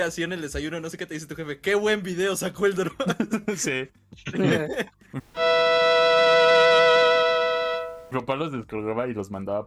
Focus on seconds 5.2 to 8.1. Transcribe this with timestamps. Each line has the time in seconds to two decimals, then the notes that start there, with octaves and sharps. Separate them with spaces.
5.38 B4 E5